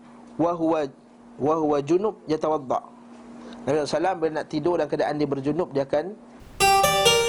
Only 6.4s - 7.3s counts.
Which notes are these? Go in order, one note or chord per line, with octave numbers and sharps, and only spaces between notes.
G4
D5
A#4